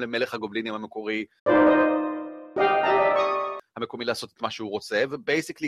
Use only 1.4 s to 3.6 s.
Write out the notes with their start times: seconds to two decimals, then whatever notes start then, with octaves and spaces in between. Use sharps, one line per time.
1.46 D#4 F4 B4 C5 D5
1.67 C5 D#5
2.56 G4 D#5 F5 G5
2.83 G4 D#5 E5 A5 A#5
2.97 D5 E5
3.16 C#6 D#6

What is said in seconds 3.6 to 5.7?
המקומי לעשות את מה שהוא רוצה, ו basically